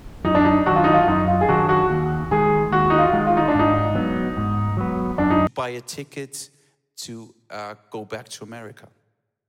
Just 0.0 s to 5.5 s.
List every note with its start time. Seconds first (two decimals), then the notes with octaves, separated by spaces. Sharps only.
0.25 F#2 D#4
0.35 D4
0.44 D#4
0.66 D#3 F#3 D4 F#4
0.76 F4
0.84 D#4
0.94 F4
1.07 F#2 D#4
1.28 F4
1.41 G#4
1.49 D#3 F#3 D4 F#4
1.69 F#4
1.90 D#2
2.31 D#3 G#3 G#4
2.72 D#2 F#4
2.90 D#4
2.99 F4
3.13 D#3 G#3
3.27 F4
3.37 D#4
3.48 D4
3.54 G#2 D#4
3.95 F#3 B3
4.37 G#2
4.77 F#3 B3
5.18 F#2 D4
5.30 D#4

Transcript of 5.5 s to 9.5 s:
buy a ticket to uh, go back to America.